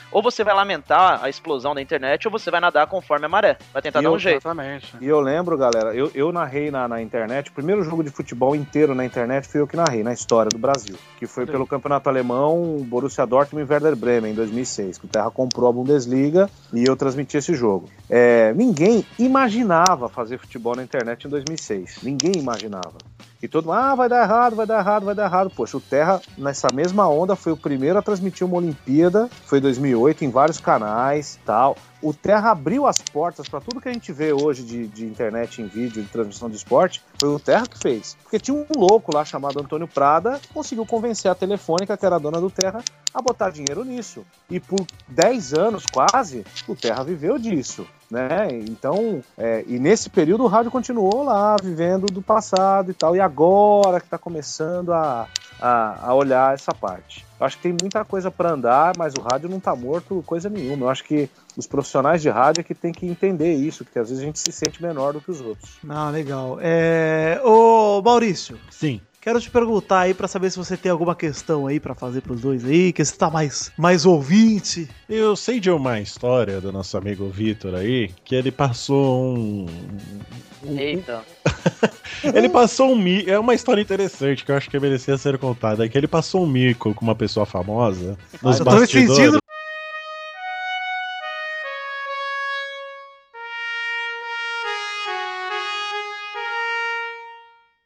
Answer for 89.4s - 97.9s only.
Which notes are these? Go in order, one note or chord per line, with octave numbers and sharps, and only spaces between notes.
D#5
D#5
F#5
F#5
D#5
C#5
C#5
A#4
A#4
G#4
F#4
G#4
G#4
A#4